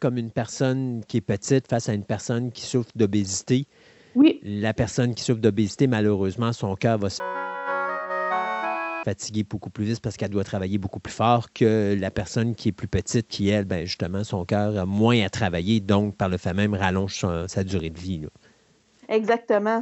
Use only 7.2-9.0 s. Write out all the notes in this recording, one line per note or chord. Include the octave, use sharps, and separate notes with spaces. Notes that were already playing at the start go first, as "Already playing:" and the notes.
Already playing: F#3 B4
C#4
F#3 C#5
D#5
F#3
D#5
A3 F#5
E4 G#5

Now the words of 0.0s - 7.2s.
comme une personne qui est petite face à une personne qui souffre d'obésité. Oui. La personne qui souffre d'obésité, malheureusement, son cœur va se